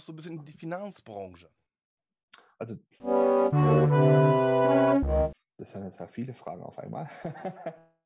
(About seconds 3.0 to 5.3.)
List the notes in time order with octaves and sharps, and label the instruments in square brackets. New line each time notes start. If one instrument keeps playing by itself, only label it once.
[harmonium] G3 B3 C#4
[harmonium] D#2 F#4 [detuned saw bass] D3
[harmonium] C3 B4
[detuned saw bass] C#4
[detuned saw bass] C#2 [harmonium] D#3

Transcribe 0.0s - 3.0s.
so ein bisschen in die Finanzbranche? Also,